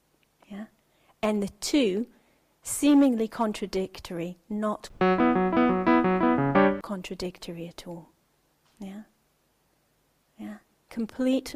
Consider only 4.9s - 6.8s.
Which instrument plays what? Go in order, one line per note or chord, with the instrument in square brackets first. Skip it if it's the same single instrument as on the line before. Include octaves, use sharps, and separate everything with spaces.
[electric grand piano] F#3
B3 E4
F#3
B3 E4
F#3
B3 E4
F#3
B3 E4
C#3
G3 D4 G4 C#5